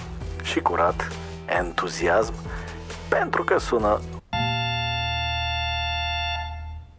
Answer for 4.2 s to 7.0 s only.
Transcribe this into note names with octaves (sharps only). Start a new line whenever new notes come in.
D#1 F5 A5